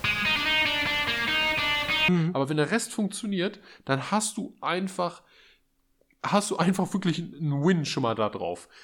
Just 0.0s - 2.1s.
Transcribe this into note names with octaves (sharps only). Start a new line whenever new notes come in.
G#3
D#4
D4
D#4
D4
D4
A#3
D#4
D4
D#4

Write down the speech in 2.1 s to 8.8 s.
Mhm. Aber wenn der Rest funktioniert, dann hast du einfach hast du einfach wirklich einen Win schon mal da drauf.